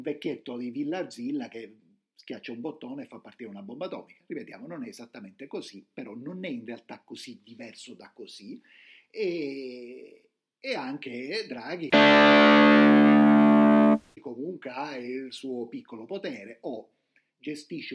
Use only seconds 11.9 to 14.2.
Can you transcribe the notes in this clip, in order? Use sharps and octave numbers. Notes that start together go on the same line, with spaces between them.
A3 D4